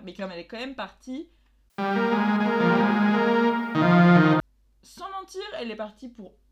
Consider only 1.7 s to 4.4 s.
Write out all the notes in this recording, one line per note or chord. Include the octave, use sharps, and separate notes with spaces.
G3
A#3
G#3
G#3
A#3
F3
G3
G#3
A#3
D#3
F3
D#3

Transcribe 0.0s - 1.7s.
mais comme elle est quand même partie,